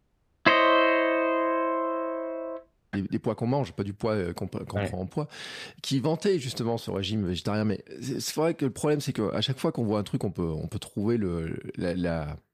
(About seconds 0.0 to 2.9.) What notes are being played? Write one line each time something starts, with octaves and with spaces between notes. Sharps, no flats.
E4 C5 C#5 D#5